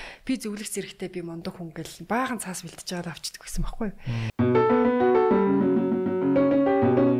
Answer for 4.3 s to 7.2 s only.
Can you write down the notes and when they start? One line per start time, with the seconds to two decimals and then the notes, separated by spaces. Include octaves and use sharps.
4.39 B2
4.55 A4
4.70 B3
4.85 B3
5.00 F#4
5.15 A4
5.31 G3
5.46 C#3
5.61 F#3
5.76 F#3
5.92 F#3
6.06 F#3
6.22 C#3
6.36 C#4
6.51 C#4
6.66 G4
6.82 B2
6.97 C#4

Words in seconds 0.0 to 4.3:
би зөвлөх зэрэгтэй би мондог хүн гэл баахан цаас бэлтэж байгаад авчдаг гэсэн баггүй.